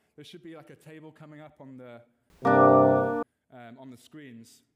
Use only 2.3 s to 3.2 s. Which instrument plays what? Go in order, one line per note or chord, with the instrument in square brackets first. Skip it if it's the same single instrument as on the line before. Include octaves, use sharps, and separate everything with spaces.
[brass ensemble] G2 C3 [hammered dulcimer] A#3 D4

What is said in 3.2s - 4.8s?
um, on the screens.